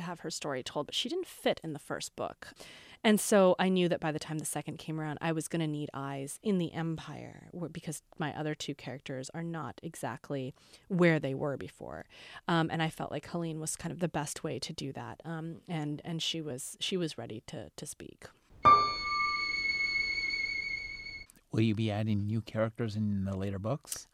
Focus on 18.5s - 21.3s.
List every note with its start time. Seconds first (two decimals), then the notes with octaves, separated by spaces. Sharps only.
18.65 D6 C#7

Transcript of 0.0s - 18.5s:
have her story told, but she didn't fit in the first book. And so I knew that by the time the second came around, I was going to need eyes in the Empire because my other two characters are not exactly where they were before. Um, and I felt like Helene was kind of the best way to do that. Um, and and she was she was ready to to speak.